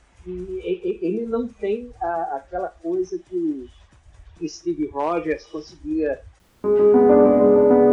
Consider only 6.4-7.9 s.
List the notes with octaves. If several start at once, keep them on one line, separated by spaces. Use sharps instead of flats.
G#3
G#3
B3
D4
G#3
G#3
D4
B3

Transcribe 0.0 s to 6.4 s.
e ele não tem a, aquela coisa que Steve Rogers conseguia